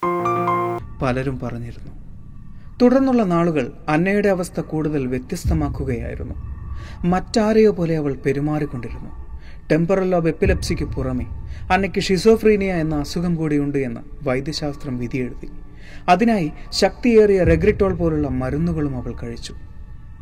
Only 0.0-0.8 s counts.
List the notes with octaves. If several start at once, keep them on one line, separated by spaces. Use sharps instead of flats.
F3 C6
A#2
D6
F3
C6
A#2